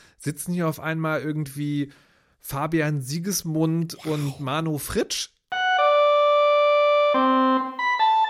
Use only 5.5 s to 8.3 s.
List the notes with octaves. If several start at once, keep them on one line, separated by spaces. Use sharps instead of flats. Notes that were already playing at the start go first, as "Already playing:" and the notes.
F#5
D5
C4
B5
A5